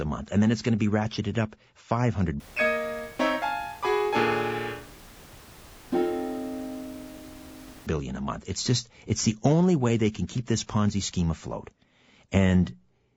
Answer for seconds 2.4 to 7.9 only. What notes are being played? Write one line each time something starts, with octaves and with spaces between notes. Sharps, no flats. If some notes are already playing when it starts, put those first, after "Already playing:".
A#3 D#5 G#6 C#7 D#7 E7
C4 D#4 C#5 E5 A#5
F5 G#5 A5
F#4 G#4 G#5 B5 D6
D#2 A#2 D4 G#4 A4 G#5
C4 D#4 F4 A4 C#5 G5